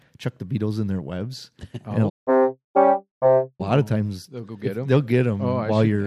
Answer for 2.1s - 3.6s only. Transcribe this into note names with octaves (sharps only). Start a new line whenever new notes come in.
C3
G3 C#4 G4
C3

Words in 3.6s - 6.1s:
lot of oh. times They'll go get if- 'em? They'll get them Oh, while should- you're.